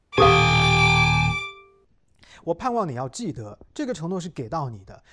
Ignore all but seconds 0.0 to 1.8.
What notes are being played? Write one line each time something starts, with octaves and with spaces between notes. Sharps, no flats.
D#1 A2 G4 A4 F5 G5 G#5 D6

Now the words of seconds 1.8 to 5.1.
我盼望你要记得，这个承诺是给到你的。